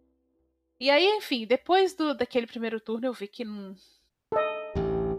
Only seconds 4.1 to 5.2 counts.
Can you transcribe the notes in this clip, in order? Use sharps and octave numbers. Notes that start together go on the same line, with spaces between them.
A4 D#5
A1 D2 G4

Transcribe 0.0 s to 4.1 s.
e aí, enfim, depois do, daquele primeiro turno eu vi que não,